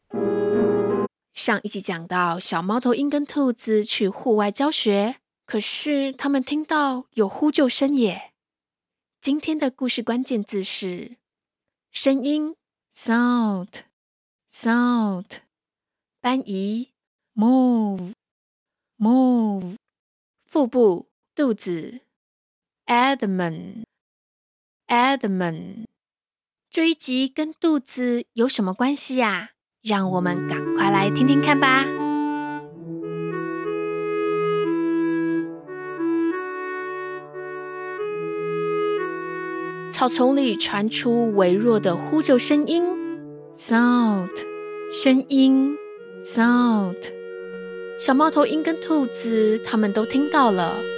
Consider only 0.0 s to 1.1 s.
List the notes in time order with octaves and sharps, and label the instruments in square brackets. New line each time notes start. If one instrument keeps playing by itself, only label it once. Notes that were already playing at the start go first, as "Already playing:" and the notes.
[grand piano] A#2 G3 A#3 E4 [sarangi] G#4
[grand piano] A#2 G3 A#3 E4
G#3 B3 G4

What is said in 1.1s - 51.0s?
上一集讲到，小猫头鹰跟兔子去户外教学，可是他们听到有呼救声耶。今天的故事关键字是声音，sound，搬移 （move），move，腹部肚子 （abdomen），abdomen。这一集跟肚子有什么关系呀？让我们赶快来听听看吧。草丛里传出微弱的呼救声音，sound，声音，sound。小猫头鹰跟兔子他们都听到了，